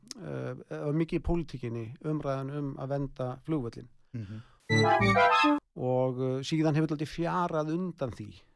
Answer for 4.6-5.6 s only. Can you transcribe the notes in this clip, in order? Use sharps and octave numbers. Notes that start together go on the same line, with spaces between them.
A2 D3 A4 B6
E4 F4 G4 G#5 B5
A1 G3 D6 A#6 C#7
B4 E5 F5 G5
A5 C6 D#6 E6 G#6
D4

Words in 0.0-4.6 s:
uh, mikið í pólitíkinni umræðan um að venda flugvöllin Mm -hmm.